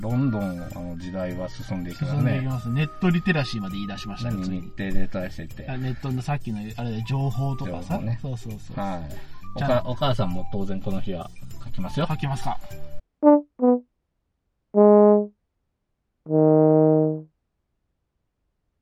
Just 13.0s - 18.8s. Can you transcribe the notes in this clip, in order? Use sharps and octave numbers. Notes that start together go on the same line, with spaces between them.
D4
B3
G#3
D#3